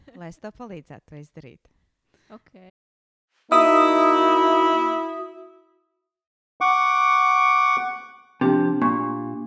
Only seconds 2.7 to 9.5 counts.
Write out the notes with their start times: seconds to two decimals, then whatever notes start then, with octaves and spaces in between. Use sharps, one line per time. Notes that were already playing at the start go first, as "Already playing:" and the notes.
3.52 A#3 D#4 E4 F#4 E5 D#6
6.61 F#5 C#6 D6
8.41 C3 F3 D4 G4
8.82 A#2 C#6